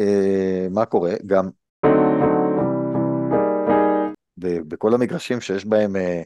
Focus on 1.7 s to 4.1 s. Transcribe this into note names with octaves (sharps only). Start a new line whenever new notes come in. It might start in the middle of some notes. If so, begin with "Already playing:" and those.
D3 F#3 A3 C4 D#4
D3 F#3 A3 C4 D#4
C3 E3 G3
C3 E3 G3
G3 A#3 D#4 G#4
G3 A#3 D#4 G#4